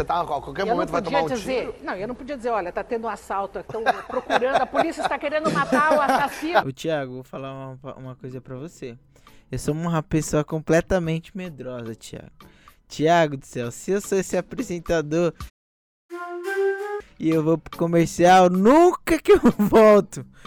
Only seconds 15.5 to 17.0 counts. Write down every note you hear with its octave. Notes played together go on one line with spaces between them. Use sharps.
F4
G4
G#4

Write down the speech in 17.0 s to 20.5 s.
e eu vou pro comercial, nunca que eu volto.